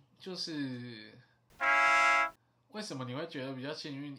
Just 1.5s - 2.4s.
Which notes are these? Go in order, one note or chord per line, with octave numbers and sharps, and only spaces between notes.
C#4 E4 F5